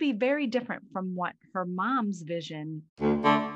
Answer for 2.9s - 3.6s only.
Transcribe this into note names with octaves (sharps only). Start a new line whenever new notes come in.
D2
D3 A3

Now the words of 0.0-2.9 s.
be very different from what her mom's vision